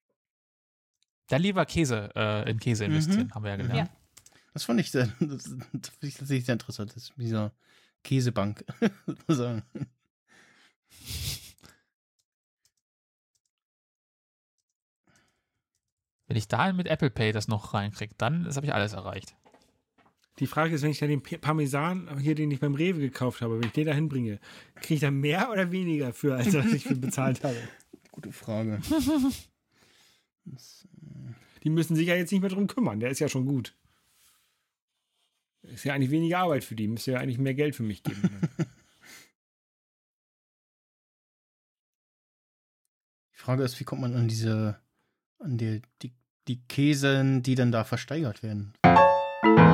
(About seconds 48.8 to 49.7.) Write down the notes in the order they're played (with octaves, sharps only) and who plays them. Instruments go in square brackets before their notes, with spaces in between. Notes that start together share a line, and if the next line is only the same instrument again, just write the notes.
[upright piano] F2 [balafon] F5 F#5
[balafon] C#5 C#6 [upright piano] A5
[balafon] A3 E4 A4
[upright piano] E2 G#2 [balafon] E3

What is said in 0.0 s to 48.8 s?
Dann lieber Käse äh, in Käse investieren, Mhm. haben wir ja gelernt. das fand ich sehr, das, das fand ich tatsächlich sehr interessant, das mit dieser Käsebank. sozusagen. Wenn ich da mit Apple Pay das noch reinkriege, dann habe ich alles erreicht. Die Frage ist, wenn ich da den Parmesan, hier den ich beim Rewe gekauft habe, wenn ich den da hinbringe, kriege ich da mehr oder weniger für, als was ich für bezahlt habe? Gute Frage. Die müssen sich ja jetzt nicht mehr drum kümmern. Der ist ja schon gut. Ist ja eigentlich weniger Arbeit für die. Müsste ja eigentlich mehr Geld für mich geben. Die Frage ist, wie kommt man an diese, an die, die, die Käsen, die dann da versteigert werden?